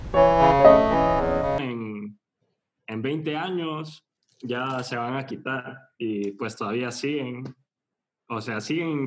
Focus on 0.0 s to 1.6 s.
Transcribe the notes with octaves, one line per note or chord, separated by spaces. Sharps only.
E3 C#5
C#3
C#5
A3 D#5
E3
E2
C#3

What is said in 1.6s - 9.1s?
en, en 20 años ya se van a quitar y pues todavía siguen, o sea, siguen